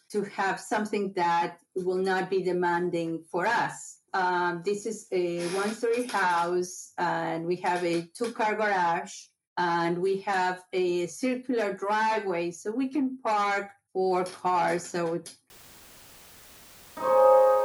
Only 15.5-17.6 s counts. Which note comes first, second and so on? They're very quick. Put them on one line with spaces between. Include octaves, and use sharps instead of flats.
D#4 C5 C#5 G#4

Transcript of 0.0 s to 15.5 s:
to have something that will not be demanding for us. Um, this is a one story house, and we have a two car garage, and we have a circular driveway, so we can park four cars. So